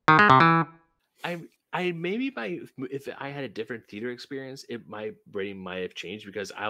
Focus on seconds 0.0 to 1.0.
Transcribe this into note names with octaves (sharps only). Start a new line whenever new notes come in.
D#3
G#3
C3
E3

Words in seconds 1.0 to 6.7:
I I maybe my if I had a different theater experience, it my rating might have changed because I